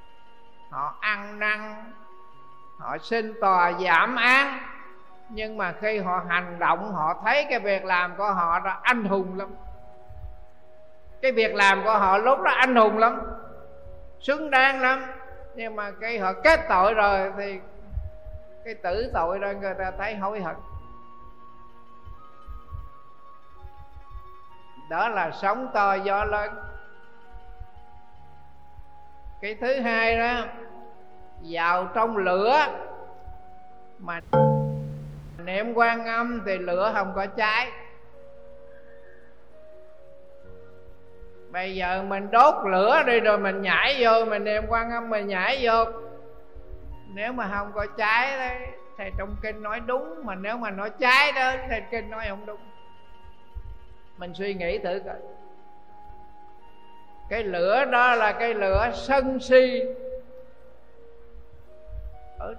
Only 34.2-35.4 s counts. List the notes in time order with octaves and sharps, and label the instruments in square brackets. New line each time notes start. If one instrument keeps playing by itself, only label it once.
[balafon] D3 A3 C5